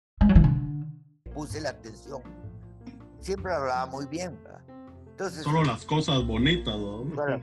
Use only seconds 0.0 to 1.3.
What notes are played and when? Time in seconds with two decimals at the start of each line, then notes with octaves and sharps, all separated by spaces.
0.21 G#3
0.29 F#3
0.35 E3
0.44 D3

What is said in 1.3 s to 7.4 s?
puse la atención, siempre hablaba muy bien. ¿verdad? Entonces, Solo las cosas bonitas, ¿no? bueno,